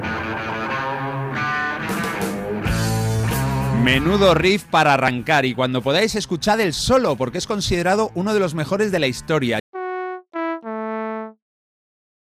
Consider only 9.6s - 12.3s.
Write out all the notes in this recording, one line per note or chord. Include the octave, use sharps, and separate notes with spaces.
F#4
E4
A3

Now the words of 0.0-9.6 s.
Menudo riff para arrancar y cuando podáis escuchad el solo porque es considerado uno de los mejores de la historia.